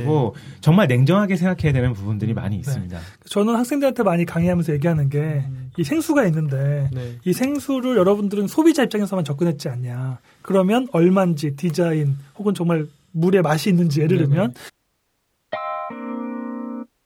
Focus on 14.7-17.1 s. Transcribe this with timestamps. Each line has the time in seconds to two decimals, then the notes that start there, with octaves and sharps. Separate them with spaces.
15.53 D#5 F5 G5 C6 E6
15.90 A#3 C4 D4